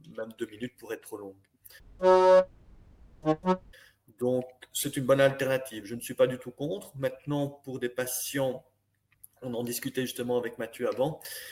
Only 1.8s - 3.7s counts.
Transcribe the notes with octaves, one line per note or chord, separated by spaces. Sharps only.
F#3
D#3
F#3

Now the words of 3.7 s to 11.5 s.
Donc c'est une bonne alternative. Je ne suis pas du tout contre. Maintenant, pour des patients, on en discutait justement avec Mathieu avant,